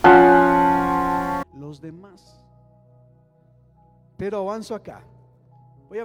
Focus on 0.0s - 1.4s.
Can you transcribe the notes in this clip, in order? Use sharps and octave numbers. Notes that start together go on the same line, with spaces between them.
F3 C#4 F#5